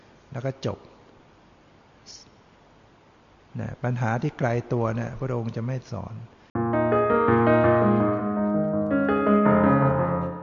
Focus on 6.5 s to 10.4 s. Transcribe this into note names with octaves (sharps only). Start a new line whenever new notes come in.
A#2
D#4
G#4
A#3
A#2
D#4
A#2
G#3
G#2
G#3
D#4
D#3
G#2
C#4
G#4
G#3
F1
C#3
F1
F2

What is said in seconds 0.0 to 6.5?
แล้วก็จบนะปัญหาที่ไกลตัวเนี่ยพระองค์จะไม่สอน